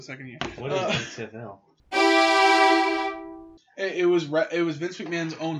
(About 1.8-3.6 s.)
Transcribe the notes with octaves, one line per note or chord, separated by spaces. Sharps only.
E4 G4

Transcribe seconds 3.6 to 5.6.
It, it was re- it was Vince McMahon's own